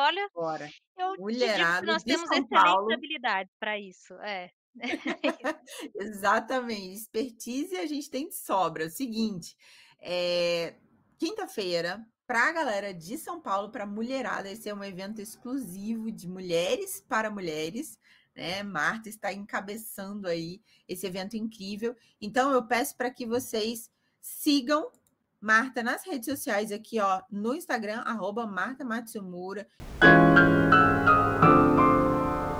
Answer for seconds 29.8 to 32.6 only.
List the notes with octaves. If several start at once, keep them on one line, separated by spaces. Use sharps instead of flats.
E3 G#3 C#4 F4 F#6 G#6
F6 G6
E6 F#6
D#6 F6
D3 F3 A3 C4 D6 E6
C6 D6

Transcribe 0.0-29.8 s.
olha, Bora. eu te digo Mulherada nós temos São excelentes Paulo habilidades pra isso. É. Exatamente, expertise a gente tem de sobra. É o seguinte, eh, quinta-feira, pra galera de São Paulo, pra mulherada, esse é um evento exclusivo de mulheres para mulheres, né, Marta está encabeçando aí esse evento incrível. Então eu peço pra que vocês sigam Marta nas redes sociais aqui, ó, no Instagram, arroba Marta Matsumura